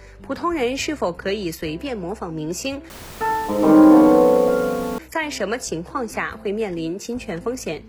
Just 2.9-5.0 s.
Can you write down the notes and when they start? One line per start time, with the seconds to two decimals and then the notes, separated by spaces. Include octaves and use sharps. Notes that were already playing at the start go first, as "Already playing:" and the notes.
3.21 A4
3.48 G#2
3.62 D#3 G3 C4 C#4
3.91 F3 B3 A4 C#5
4.47 F5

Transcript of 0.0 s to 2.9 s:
普通人是否可以随便模仿明星？